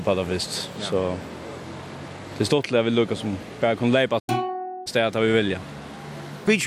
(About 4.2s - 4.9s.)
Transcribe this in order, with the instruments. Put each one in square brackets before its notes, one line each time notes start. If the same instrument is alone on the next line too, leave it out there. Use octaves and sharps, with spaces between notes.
[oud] F#4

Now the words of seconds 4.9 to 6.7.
städer att vi vilja. Beach